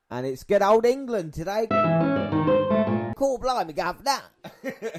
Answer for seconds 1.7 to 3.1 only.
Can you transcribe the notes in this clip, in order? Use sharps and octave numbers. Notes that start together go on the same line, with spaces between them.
E5
E3
C#4
D5
D#3
C5
A3
A#2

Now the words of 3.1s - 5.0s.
Cool, blimey, have that.